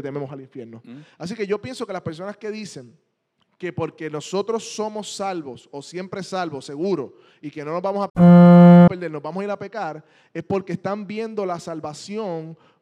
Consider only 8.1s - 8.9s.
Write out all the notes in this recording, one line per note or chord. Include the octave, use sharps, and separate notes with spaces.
F3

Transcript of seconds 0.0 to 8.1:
tememos al infierno. Así que yo pienso que las personas que dicen que porque nosotros somos salvos o siempre salvos, seguro, y que no nos vamos a